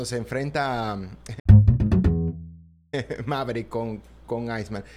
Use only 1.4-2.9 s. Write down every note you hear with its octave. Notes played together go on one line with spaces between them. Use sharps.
G#2
A#2
G#2
F#2
E2